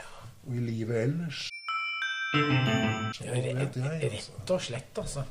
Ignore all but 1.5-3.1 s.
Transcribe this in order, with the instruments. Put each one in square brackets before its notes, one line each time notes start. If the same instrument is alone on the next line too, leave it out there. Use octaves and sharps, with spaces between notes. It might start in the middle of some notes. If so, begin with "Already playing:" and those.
Already playing: [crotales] D7
E6
G6
[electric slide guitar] D3 [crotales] E6
[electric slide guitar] C3
[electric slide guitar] A2 [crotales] F#7
[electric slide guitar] A2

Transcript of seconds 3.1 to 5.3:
og Hva vet jeg, altså. Rett og slett, altså.